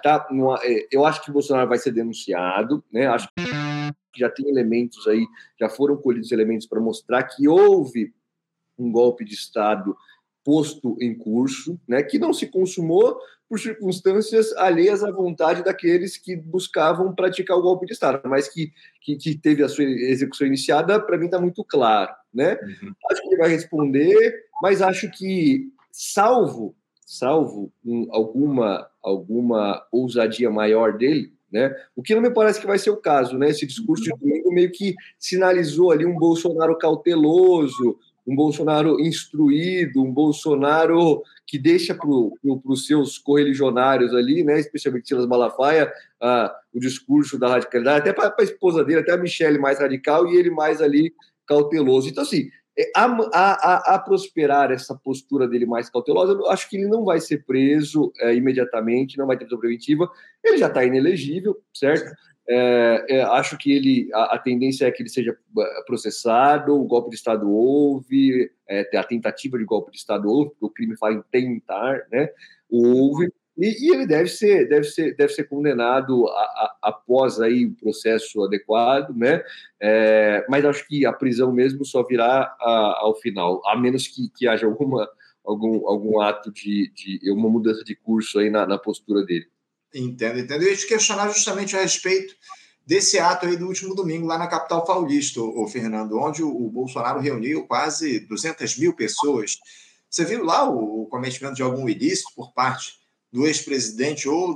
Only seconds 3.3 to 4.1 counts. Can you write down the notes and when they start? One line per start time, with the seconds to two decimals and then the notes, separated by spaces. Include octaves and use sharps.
3.38 F3
3.45 B3
3.52 D3